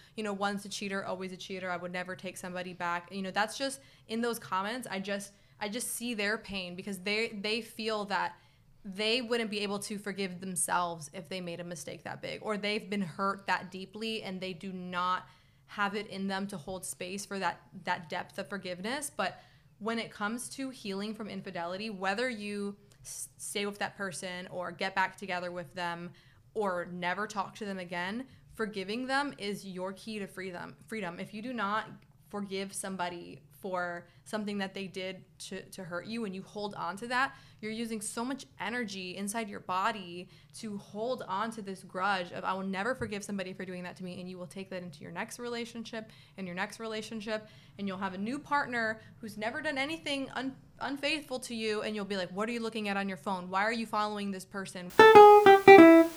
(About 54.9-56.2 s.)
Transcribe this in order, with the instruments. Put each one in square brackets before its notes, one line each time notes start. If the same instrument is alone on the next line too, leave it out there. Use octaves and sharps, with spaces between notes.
[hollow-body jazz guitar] A4
G#4
G4
G4
E4